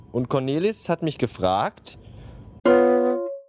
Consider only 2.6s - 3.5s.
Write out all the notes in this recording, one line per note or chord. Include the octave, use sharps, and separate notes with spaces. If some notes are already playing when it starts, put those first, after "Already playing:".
B3 F4 C#5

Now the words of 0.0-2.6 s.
Und Cornelis hat mich gefragt,